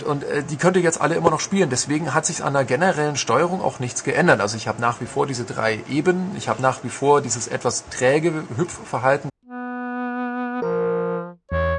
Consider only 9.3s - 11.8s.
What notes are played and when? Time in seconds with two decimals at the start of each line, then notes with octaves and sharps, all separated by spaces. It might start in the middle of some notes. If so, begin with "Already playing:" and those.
9.45 B3
10.62 F3 A#4
11.52 E2 C#5